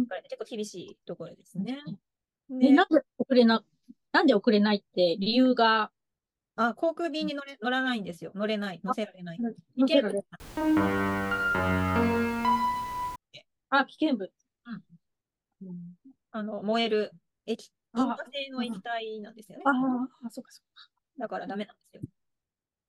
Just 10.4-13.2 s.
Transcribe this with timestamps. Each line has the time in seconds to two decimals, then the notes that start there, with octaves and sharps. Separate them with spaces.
10.57 D#4
10.77 G2
11.31 F6
11.54 F#2
11.96 A#3
12.45 B5